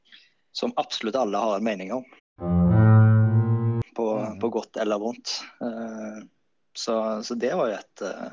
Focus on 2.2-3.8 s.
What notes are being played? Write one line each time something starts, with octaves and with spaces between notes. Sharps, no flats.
F2
A2
A#2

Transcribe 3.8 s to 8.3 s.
på, mm. på godt eller vondt. Så, så, det var jo et